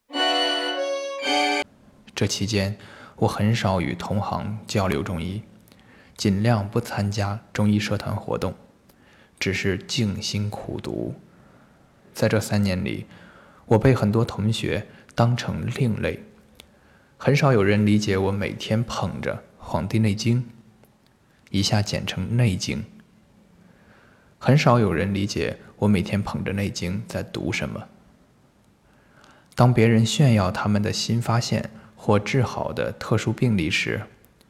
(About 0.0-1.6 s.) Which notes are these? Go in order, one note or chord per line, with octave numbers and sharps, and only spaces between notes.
D4 F#4 B4 E5 F5 F#6
C#5
D4 G#4 F#5 G6 C#7 D7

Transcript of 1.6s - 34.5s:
这期间，我很少与同行交流中医，尽量不参加中医社团活动，只是静心苦读。在这三年里，我被很多同学当成另类，很少有人理解我每天捧着《黄帝内经》，以下简称《内经》。很少有人理解我每天捧着《内经》在读什么。当别人炫耀他们的新发现或治好的特殊病例时，